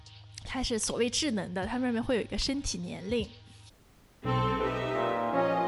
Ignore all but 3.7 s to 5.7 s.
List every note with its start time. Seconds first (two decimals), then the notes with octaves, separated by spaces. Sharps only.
4.25 B1 C4 A4 E6
4.61 D#4 G4 B4 E5
4.95 A#2
5.33 F3 C#4 F4 D#5